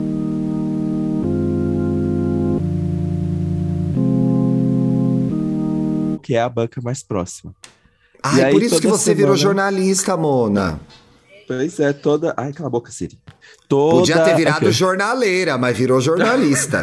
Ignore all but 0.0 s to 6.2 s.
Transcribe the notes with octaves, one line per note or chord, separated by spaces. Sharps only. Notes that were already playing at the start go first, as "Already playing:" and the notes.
Already playing: D#3 G3 A#3 D#4
F#2 D#3 G#3 C4 F4
F#2 D3 F3
C3 F3 G#3 C4
D#3 G3 A#3 D#4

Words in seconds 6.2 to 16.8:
que é a banca mais próxima. Ai, aí, por isso que você virou semana- jornalista, Mona. Pois é, toda... Ai, cala a boca, Siri. Toda... Podia ter virado Aqui. jornaleira, mas virou jornalista,